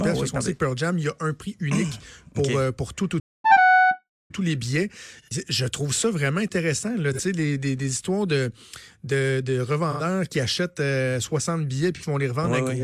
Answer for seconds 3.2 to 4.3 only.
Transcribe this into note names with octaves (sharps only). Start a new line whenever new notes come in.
A5
G5
F#5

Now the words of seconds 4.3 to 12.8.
tous les billets. Je trouve ça vraiment intéressant, là, tu sais, les- des, des histoires de, de, de revendeurs qui achètent euh, 60 billets puis qui vont les revendre à Ouais, gros